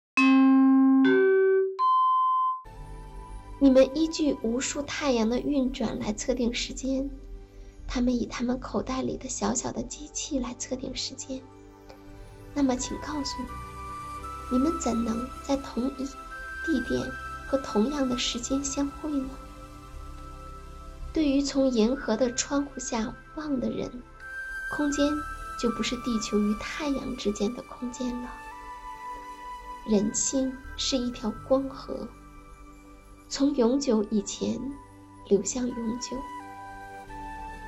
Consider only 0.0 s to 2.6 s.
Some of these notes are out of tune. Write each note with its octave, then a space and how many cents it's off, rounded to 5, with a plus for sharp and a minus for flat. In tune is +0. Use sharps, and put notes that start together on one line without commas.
C4 +30
G4 -40
C6 -25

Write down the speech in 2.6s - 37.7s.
你们依据无数太阳的运转来测定时间，他们以他们口袋里的小小的机器来测定时间。那么，请告诉我，你们怎能在同一地点和同样的时间相会呢？对于从银河的窗户下望的人，空间就不是地球与太阳之间的空间了。人性是一条光河。从永久以前流向永久，